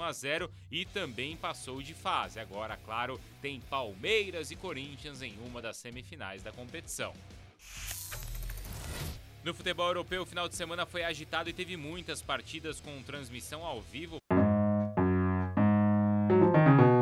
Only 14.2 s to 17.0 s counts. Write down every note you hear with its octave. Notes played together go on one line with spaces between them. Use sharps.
F#2
G#2
F#2
G#2
F#3
F3
D#3
C#3
B2